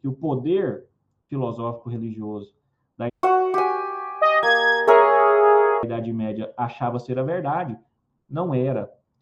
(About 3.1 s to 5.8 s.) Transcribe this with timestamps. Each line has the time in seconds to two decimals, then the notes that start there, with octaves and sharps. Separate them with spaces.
3.23 F#4 F#5
3.54 G4 G#5
4.22 D#5
4.43 A#3 G#6
4.87 G#4 A#4 C#5 E5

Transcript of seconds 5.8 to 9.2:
Idade Média achava ser a verdade, não era.